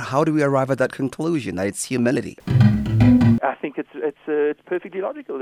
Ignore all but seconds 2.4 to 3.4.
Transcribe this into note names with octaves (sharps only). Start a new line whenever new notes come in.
A2 C3
G#3
C#2
A2
B3 C4
A#2 A#3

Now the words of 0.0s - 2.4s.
How do we arrive at that conclusion that it's humility?